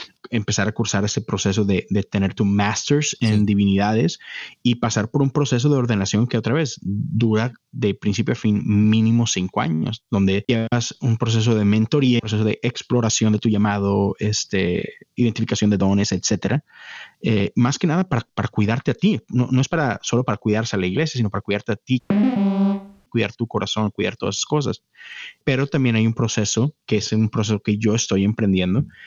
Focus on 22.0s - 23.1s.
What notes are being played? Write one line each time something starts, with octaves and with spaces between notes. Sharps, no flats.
G3
G#3
C4
B3
G3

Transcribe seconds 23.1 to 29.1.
cuidar tu corazón, cuidar todas esas cosas. Pero también hay un proceso que es un proceso que yo estoy emprendiendo,